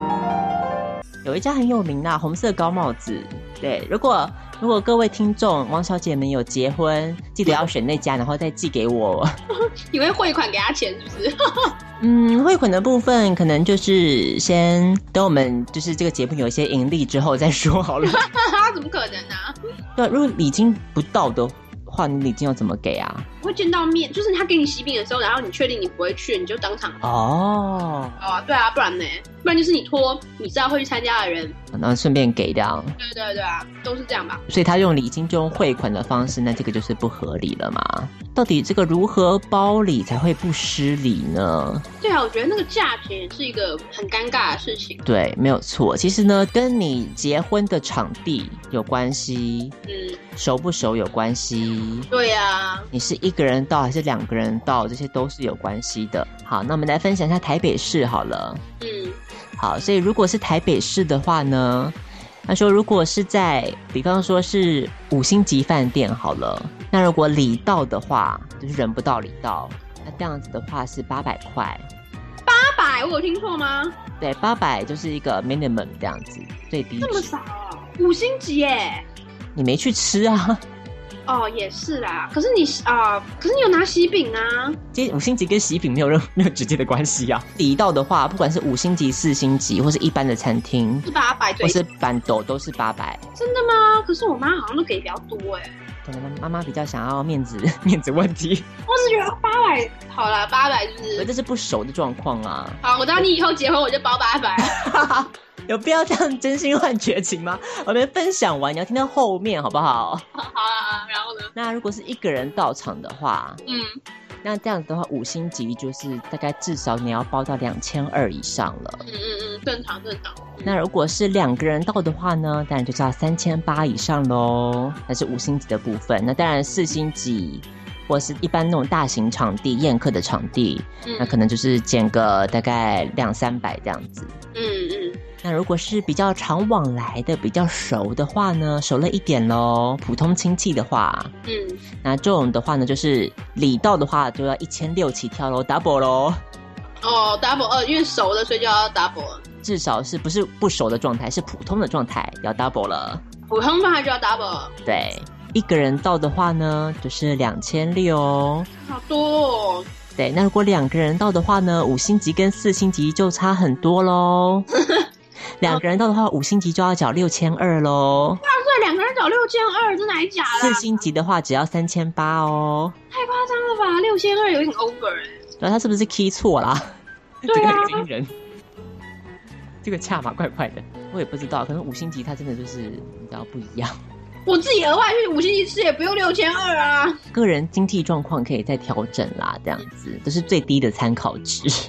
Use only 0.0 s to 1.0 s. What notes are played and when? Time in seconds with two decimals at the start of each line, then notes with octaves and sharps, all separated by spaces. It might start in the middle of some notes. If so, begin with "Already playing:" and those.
Already playing: F2 D#3 G3 A#5
0.10 G#5
0.22 F5
0.30 G5
0.50 F5
0.62 C5
0.71 D5